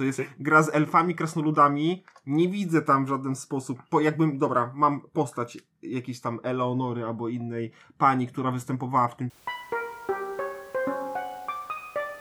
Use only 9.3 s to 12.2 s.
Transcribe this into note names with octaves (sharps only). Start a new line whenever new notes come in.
B5
A#4
G4
C#5
C5
C#4
F#5
D6
D#6
D5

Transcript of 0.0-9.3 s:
To jest gra z elfami, krasnoludami. Nie widzę tam w żaden sposób. Po, jakbym, dobra, mam postać jakiejś tam Eleonory albo innej pani, która występowała w tym